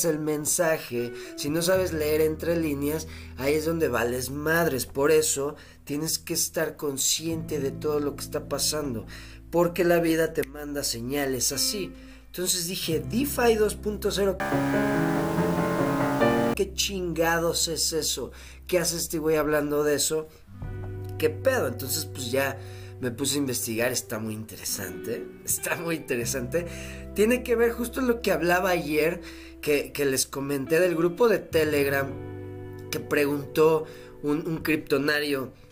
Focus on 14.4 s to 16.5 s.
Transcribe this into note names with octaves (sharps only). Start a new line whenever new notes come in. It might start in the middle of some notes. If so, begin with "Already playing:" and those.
Already playing: C#2 D5
C#3
G#3
E3
F1
F2
F1
C#3
C2
A#2 D5